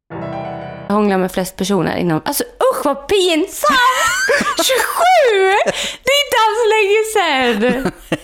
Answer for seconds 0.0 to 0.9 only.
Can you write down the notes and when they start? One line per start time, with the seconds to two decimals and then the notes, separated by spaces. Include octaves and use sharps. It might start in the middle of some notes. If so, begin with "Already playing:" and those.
0.10 F#1 E2 C3 G3
0.22 E5
0.33 G5
0.45 F#5
0.61 F#5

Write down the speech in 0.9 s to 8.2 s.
hångla med flest personer inom... Alltså usch vad pinsamt! 27! Det är inte alls länge sedan!